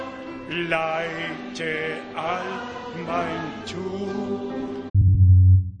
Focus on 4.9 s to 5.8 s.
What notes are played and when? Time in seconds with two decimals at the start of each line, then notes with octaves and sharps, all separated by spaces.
4.95 G2
5.01 F#2
5.08 G2
5.15 F#2